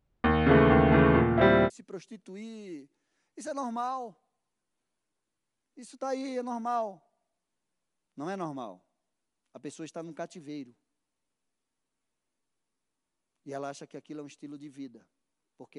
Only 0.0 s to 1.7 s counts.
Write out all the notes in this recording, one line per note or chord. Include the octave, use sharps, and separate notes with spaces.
D#2
C#3 E3 A3
D#2
C#3 E3 A3
A#2
G3 C4 E4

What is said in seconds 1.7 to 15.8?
se prostituir. Isso é normal. Isso está aí, é normal. Não é normal. A pessoa está num cativeiro. E ela acha que aquilo é um estilo de vida. Porque